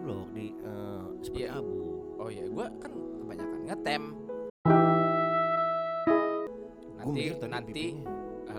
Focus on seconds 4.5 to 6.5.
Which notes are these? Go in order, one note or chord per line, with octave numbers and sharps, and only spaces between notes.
E3 D#4 G4 E5
E5
E4 G#4 D#5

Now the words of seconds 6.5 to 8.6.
Nanti nanti eh,